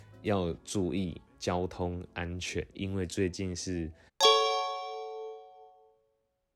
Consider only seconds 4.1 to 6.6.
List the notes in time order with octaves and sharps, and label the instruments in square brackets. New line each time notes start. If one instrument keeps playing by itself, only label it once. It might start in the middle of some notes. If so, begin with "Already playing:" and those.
[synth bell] A4 F#5 A5 [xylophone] C#5 C#6